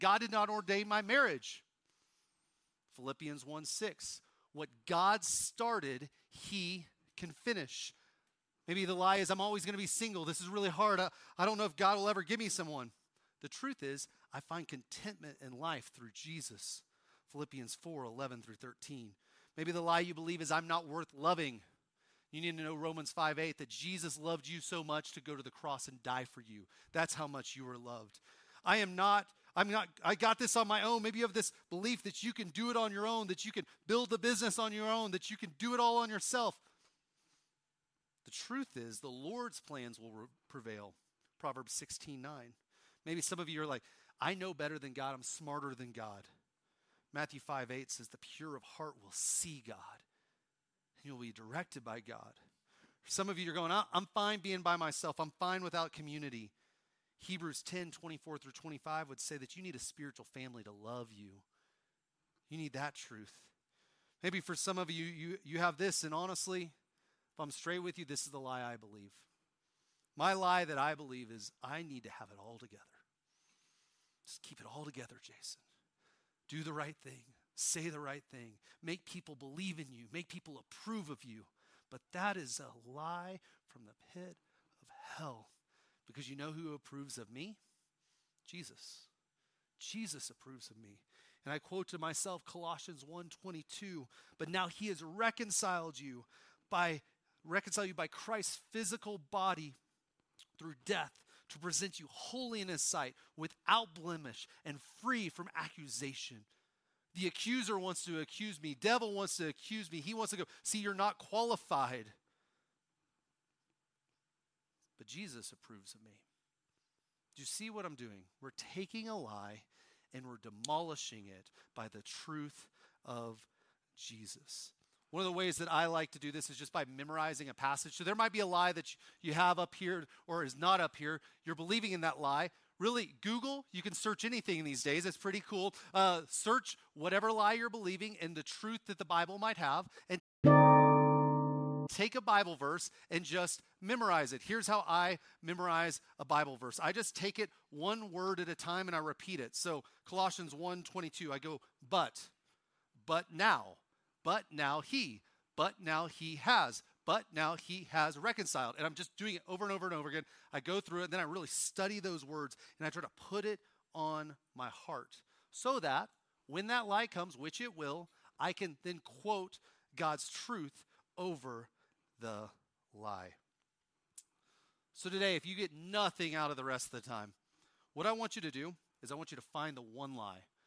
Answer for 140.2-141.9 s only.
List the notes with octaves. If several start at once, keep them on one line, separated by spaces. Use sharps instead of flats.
D3 C4 D#4 D5